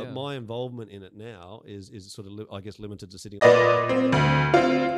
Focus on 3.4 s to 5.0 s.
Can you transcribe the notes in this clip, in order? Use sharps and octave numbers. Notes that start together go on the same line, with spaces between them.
A#2 B4 D5 D#5 A#6
C4
D2
C4 F4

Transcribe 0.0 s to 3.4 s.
But yeah. my involvement in it now is is sort of li- I guess limited to sitting